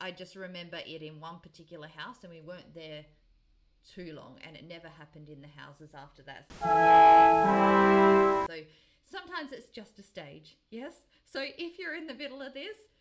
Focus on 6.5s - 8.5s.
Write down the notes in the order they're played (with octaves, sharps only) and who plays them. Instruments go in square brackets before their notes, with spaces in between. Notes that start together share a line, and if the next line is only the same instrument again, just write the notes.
[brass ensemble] E3 A4 E5 G#5
G3 C4 E4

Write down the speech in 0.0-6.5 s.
I just remember it in one particular house, and we weren't there too long, and it never happened in the houses after that.